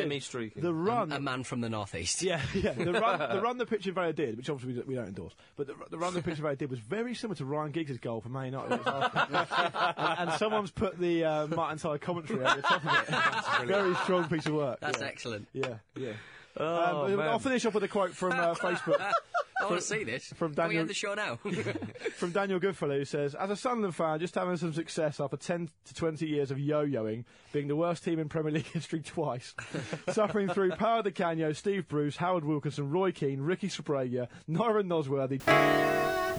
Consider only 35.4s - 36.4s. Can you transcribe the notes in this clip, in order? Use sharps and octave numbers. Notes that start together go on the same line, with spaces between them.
D3 G#3 A#3 E4 F#4 G#4 E5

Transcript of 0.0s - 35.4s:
Semi-streaking. The run. A man from the northeast. yeah, yeah. The run, the run the Pitcher Valley did, which obviously we don't, we don't endorse, but the, the run the Pitcher Valley did was very similar to Ryan Giggs' goal for Man United. and, and someone's put the uh, Martin Tyler commentary over the top of it. very strong piece of work. That's yeah. excellent. Yeah, yeah. Oh, um. I'll finish off with a quote from uh, Facebook. I want to see this. from Can we Daniel- end the show now? from Daniel Goodfellow, who says, As a Sunderland fan, just having some success after 10 to 20 years of yo-yoing, being the worst team in Premier League history twice, suffering through Paolo Di Canio, Steve Bruce, Howard Wilkinson, Roy Keane, Ricky Sbragia, Nyron Nosworthy,